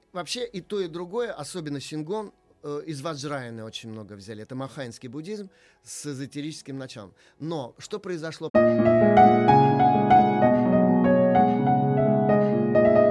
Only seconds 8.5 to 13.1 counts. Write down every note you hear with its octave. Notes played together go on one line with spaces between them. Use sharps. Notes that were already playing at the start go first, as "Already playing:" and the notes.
A#2 D#5
A#2
E5
G#3
F#5
A#2
C#3 G#5
C#3
F#5
G#3
F#5
G#3
B2 D#5
F#3
D#5
B2
C#5
B2
G#3 F#5
C#3
F#5
C#3
E5
G#3
G#3 D#5
A#2
A#2 D#5
E5
D#5